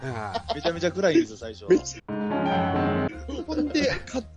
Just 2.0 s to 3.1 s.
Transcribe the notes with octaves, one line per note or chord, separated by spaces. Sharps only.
G#2
F3 G#3 C#4
G5
F#2 F#5
D#3 G#3 C4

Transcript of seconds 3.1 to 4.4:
ほんで、か